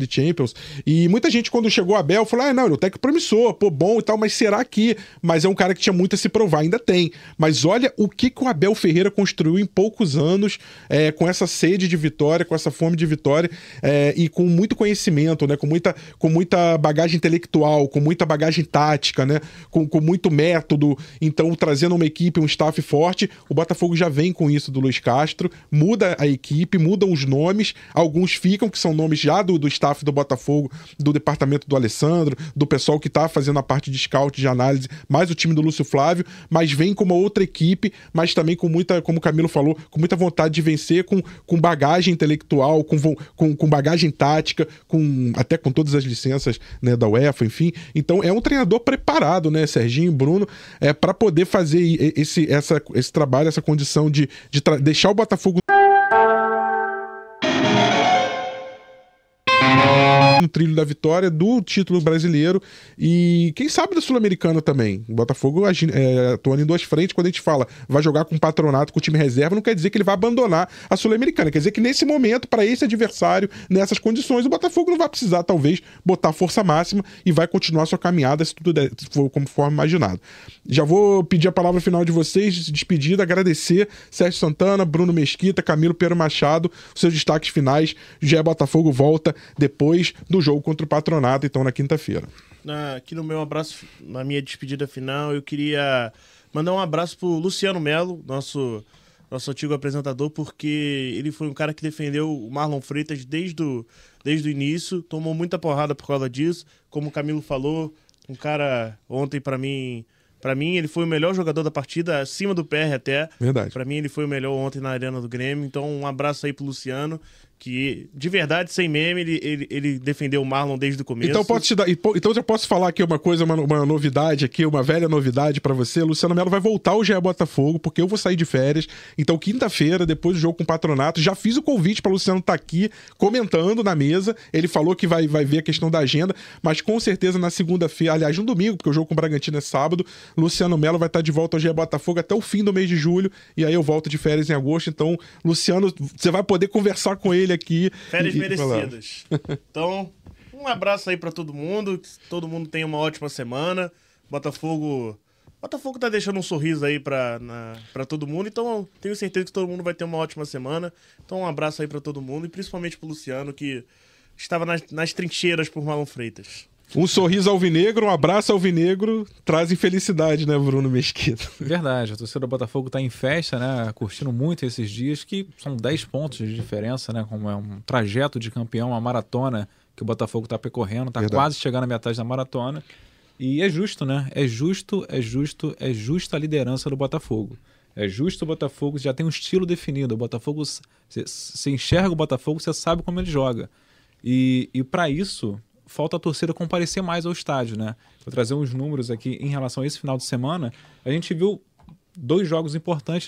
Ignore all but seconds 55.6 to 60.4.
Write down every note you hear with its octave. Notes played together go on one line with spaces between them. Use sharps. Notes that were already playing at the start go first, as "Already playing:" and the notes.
G4
A3
C4 E4 F4 G4 D#5
B2 F3 G#3 G4 G#4 A#5
D4 E5 F5
A4 C#5 F#5
F5 F#5
C5
C5
C3
C#3
G#5